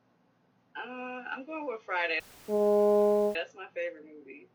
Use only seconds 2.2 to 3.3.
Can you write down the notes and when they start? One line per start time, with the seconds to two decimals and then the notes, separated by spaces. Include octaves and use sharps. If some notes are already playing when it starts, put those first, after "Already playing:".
2.50 G#3